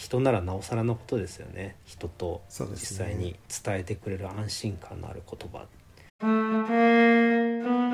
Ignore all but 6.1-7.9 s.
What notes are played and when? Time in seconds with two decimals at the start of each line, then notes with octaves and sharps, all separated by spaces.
6.22 A3
6.69 A#3
7.62 B3